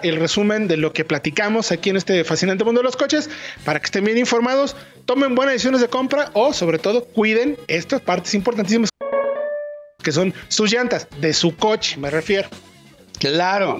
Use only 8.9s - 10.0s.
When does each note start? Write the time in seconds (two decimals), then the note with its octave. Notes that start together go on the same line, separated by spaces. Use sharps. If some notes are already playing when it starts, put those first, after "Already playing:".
9.01 C#5
9.12 C#5
9.24 C#5
9.35 D5